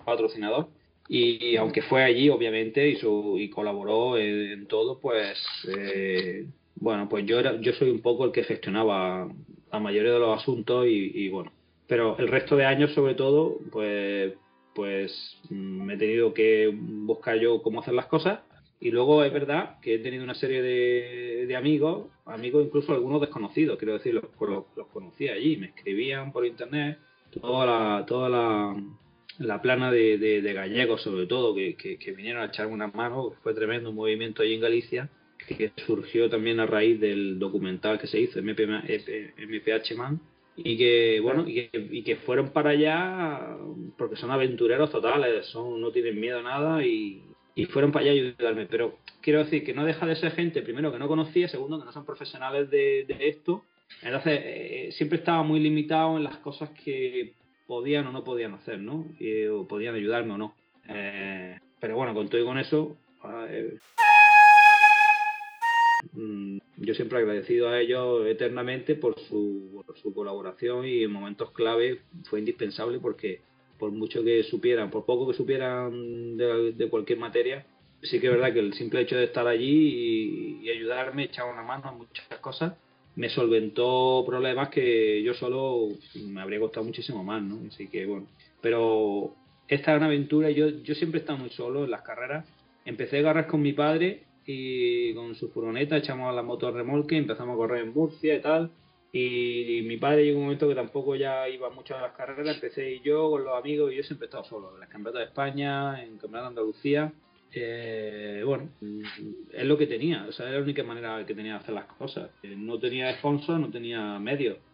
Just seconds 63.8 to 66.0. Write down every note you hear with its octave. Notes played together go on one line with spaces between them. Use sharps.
A#5
G#5
A#5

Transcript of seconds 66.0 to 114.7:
yo siempre agradecido a ellos eternamente por su, su colaboración y en momentos clave fue indispensable porque por mucho que supieran, por poco que supieran de, cualquier materia, sí que es verdad que el simple hecho de estar allí y, ayudarme, echar una mano a muchas cosas, me solventó problemas que yo solo me habría costado muchísimo más, ¿no? Así que bueno, pero esta es una aventura, yo, yo siempre he estado muy solo en las carreras, empecé a agarrar con mi padre y con su furgoneta echamos la moto a remolque, empezamos a correr en Murcia y tal. Y mi padre llegó un momento que tampoco ya iba mucho a las carreras, empecé yo con los amigos y yo siempre he estado solo, en las campeonatos de España, en campeonato de Andalucía. Eh, bueno, es lo que tenía, o sea, era la única manera que tenía de hacer las cosas. Eh, no tenía sponsor, no tenía medios